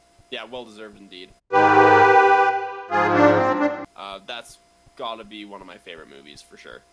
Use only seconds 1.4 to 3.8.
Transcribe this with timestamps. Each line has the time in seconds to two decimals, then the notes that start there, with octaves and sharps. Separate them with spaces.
1.52 G#2 D#3 G4 B4
2.90 G#2 F3 F4 G#4
3.14 D4
3.36 C4
3.60 D4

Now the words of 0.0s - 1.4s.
Yeah, well deserved indeed.